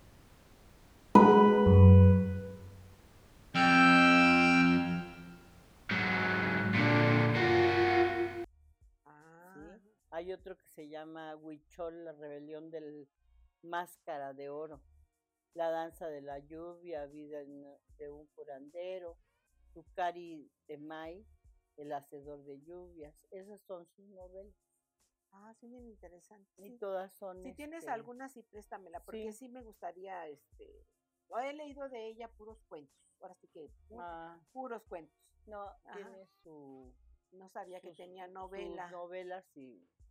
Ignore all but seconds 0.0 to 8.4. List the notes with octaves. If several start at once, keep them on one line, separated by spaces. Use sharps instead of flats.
G#3 B4
F#2
F2 G5 E6 F6
G#2 F#3
A#2 D3 D4
A#3 F4 F#4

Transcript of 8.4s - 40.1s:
Ah, Hay otro que se llama Huichol, la rebelión del máscara de oro. La danza de la lluvia, vida de un curandero. Tucari de Mai, el hacedor de lluvias. Esas son sus novelas. ah, sí, bien interesante. Y sí. todas son. Si tienes este, alguna, sí, préstamela, porque sí. sí. me gustaría, este, he leído de ella puros cuentos, ahora sí que pu- ah, puros cuentos. no, Ajá. tiene su. No sabía que sus- tenía sus novela. novelas y